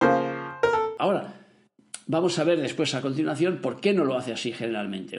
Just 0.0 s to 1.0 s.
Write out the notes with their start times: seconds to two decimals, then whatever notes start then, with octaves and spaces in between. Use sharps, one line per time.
0.01 C#3 F3 A#3 C5
0.63 A#4
0.73 A4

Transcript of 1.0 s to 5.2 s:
Ahora, vamos a ver después a continuación por qué no lo hace así generalmente.